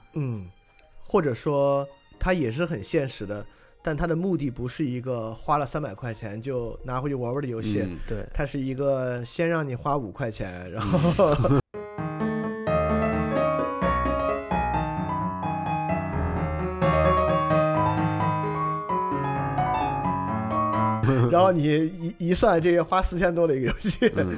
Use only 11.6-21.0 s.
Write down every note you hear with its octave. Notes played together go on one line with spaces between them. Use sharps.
G#3
D#3
A3
A3
D#2 D#5
A3
E5
D#3
C#5
C#4 D#5
C#4 B4
B1 C#5
C#4 D#5
D#5
G#3 E5
B1 G#5
D#3 A5
F#2
B5
F#2
D#3 G#5
D#3 G#5
F#2 E5
E1
D#2
F#3
D#2 C#5
D#5
F#3 C#5
D#5
D#3 C#5
D#3 D#5
G#2 B5
A5
D#3
D#3 B5
G#3
C#6
G#3
F#3 B5
C#3
G#5
G#1
G#1 F#5
B5
A5
C#3 G#5
F#2 B5
A2
D#4 C#6
A2 B5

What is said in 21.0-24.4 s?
然后你一一算，这个花四千多的一个游戏，